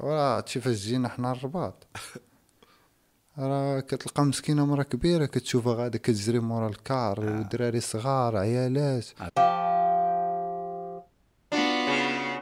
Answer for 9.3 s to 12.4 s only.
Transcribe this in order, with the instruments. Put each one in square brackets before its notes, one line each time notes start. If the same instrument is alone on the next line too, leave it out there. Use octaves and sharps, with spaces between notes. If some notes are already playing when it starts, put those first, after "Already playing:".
[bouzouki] F3 G4
[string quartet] B3 F4 F#4 [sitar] D4
[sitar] C#3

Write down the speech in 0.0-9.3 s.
وراه هادشي فاش جينا حنا الرباط. راه كتلقى مسكينة مرا كبيرة كتشوفها غادا كتجري مورا ال car ودراري صغار عيالات.